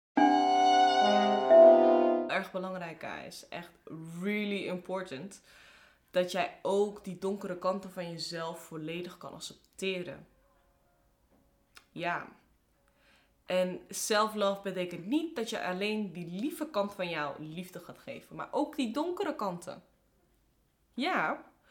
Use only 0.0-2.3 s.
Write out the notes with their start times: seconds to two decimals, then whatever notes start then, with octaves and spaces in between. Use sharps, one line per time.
0.17 C3 D4 F#5 G#5
1.02 G#3 D#5
1.50 B3 D#4 F4 E5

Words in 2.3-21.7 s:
erg belangrijk, guys. Echt really important. Dat jij ook die donkere kanten van jezelf volledig kan accepteren. Ja. En self-love betekent niet dat je alleen die lieve kant van jou liefde gaat geven, maar ook die donkere kanten. Ja,